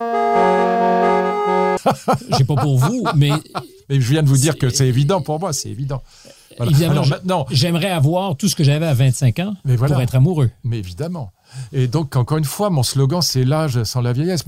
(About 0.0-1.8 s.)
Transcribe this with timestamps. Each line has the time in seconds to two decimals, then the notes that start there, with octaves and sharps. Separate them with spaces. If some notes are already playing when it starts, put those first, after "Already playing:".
Already playing: A#3
0.13 G#4
0.35 F#3
0.57 A#3
0.79 F#3
1.02 G#4
1.24 G#4
1.46 F#3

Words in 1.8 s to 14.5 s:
J'ai pas pour vous, mais Et je viens de vous dire que c'est évident pour moi, c'est évident. Voilà. évidemment, Alors je- maintenant, j'aimerais avoir tout ce que j'avais à 25 ans Mais voilà. pour être amoureux. Mais évidemment. Et donc, encore une fois, mon slogan, c'est l'âge sans la vieillesse.